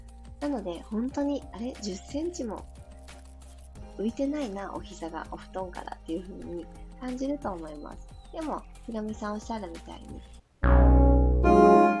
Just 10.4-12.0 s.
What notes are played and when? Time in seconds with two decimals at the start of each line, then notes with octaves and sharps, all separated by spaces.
10.63 B1 G3 C4 C#4
11.44 F#3 G#3 C#4 D#4 F4 G#4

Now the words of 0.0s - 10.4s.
なので、本当に、あれ、10センチも 浮いてないな、お膝がお布団からっていう風に感じると思います。でも、ひろみさんおっしゃるみたいに、